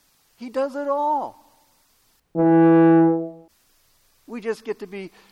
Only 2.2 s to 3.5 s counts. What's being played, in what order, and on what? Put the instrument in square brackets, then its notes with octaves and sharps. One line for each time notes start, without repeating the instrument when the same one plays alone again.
[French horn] E3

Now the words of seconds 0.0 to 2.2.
He does it all.